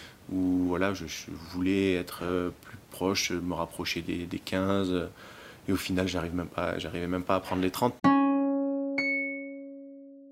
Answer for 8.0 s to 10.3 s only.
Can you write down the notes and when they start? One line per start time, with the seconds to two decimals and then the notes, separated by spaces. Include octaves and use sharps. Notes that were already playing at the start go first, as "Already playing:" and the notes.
8.04 C#4
8.98 C#7